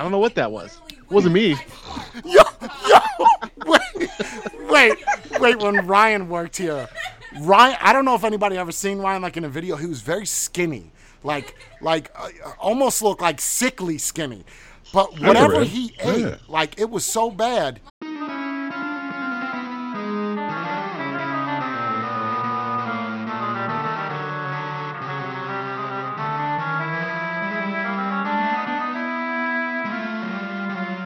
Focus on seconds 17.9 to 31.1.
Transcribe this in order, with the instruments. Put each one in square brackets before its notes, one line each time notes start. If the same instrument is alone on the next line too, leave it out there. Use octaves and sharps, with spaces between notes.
[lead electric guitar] D#4
[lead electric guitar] D4 [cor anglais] D#4
[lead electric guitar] C#4 [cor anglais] E4
[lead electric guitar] C#4 [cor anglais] F4
[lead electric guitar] D4
C#4
C#4
C4
B3
C4
[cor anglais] F4
[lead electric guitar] B3 [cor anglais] E4
[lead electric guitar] G#3 [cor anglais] D#4
[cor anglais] D4
[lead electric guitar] D#3 [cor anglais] C#4
[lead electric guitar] E3
[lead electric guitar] F3 [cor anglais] D4
[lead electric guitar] F#3
G3
[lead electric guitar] C#3 [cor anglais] E4
[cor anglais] F4
[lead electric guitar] C#3 [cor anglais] E4
[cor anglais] D#4
D4
[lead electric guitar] C3 [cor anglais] C4
[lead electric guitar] A#2
A2
[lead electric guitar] A#2 [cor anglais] B3
[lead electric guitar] A2
A#2
A#2
A#2
[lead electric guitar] A2 [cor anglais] A#3
[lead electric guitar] A#2 [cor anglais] A3
[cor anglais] G#3
G3
[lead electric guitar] D#3 [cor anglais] A3
[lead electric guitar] D3
[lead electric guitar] D#3 [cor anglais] A3
[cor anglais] G3
[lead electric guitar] D3 [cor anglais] F#3
[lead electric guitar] C#3
D3
[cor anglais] F3
[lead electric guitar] C3
[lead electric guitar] C#3 [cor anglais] F#3
[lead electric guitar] C3 [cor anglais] F#3
[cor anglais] F#3
G3
G3
G#3
G3
G#3
[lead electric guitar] D3 [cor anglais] A3
[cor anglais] D4
[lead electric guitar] D#3 [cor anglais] C#4
[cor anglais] E4
[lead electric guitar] E3
F3
G3
G#3
G3
[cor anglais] A#3
C4
C#4
[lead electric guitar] G#3 [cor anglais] D4
[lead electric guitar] A3
[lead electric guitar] B3 [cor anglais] D#4
[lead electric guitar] B3 [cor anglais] D4
[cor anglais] D#4
E4
[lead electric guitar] G#3
[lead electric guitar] A3 [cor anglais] F4
[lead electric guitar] F#3
G3
G3
[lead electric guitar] F#3 [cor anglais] F4